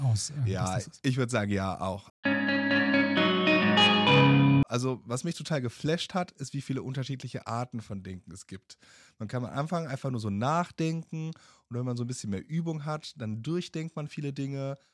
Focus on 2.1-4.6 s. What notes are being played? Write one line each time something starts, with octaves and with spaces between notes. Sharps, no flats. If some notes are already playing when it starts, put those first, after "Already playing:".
G#2 C#4
C#4
G#2 C#4
C#4
F#3 D#4
D#4
G#2
G#4
C#3 B4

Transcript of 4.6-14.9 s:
Also, was mich total geflasht hat, ist, wie viele unterschiedliche Arten von Denken es gibt. Man kann am Anfang einfach nur so nachdenken und wenn man so ein bisschen mehr Übung hat, dann durchdenkt man viele Dinge.